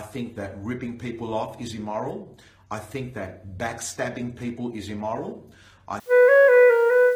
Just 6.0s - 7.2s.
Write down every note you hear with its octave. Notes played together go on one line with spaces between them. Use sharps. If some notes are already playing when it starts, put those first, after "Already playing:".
B4
C#5
B4
A#4
B4